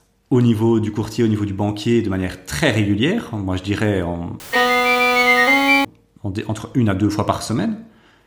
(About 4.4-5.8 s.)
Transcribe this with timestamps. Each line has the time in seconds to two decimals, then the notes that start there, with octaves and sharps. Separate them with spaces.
4.53 B3 A#6
4.69 C7
4.84 D7
4.99 D7
5.15 C#7
5.26 C7
5.37 A#6
5.47 C#4 C7
5.68 D7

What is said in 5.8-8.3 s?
entre une à deux fois par semaine,